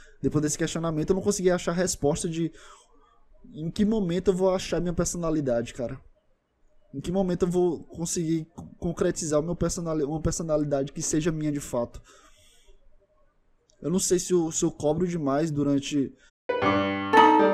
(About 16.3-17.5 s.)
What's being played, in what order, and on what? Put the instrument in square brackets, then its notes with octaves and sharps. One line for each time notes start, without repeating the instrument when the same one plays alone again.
[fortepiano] B4
G2 D6
[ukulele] D#4 A4
[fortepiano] G3